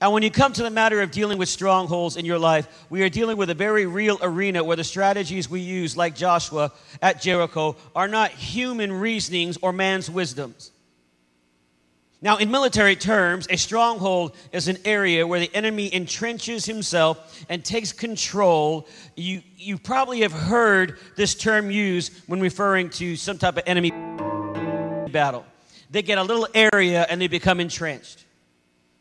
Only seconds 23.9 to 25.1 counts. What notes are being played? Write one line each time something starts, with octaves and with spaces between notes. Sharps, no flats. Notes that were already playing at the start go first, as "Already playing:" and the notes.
Already playing: E3 A3
G#2 D5
D5
E3 A3
D5
D5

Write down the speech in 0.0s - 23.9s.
And when you come to the matter of dealing with strongholds in your life, we are dealing with a very real arena where the strategies we use, like Joshua at Jericho, are not human reasonings or man's wisdoms. Now, in military terms, a stronghold is an area where the enemy entrenches himself and takes control. You, you probably have heard this term used when referring to some type of enemy